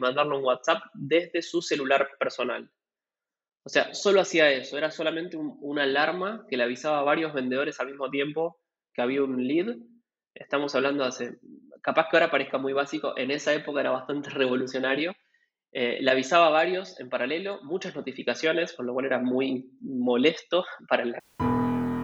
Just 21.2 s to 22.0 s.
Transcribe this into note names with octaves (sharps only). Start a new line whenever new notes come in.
E1 E2 B2 B5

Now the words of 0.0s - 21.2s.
mandarle un WhatsApp desde su celular personal. O sea, solo hacía eso, era solamente una alarma que le avisaba a varios vendedores al mismo tiempo que había un lead. Estamos hablando hace, capaz que ahora parezca muy básico, en esa época era bastante revolucionario. Eh, le avisaba a varios en paralelo, muchas notificaciones, con lo cual era muy molesto para la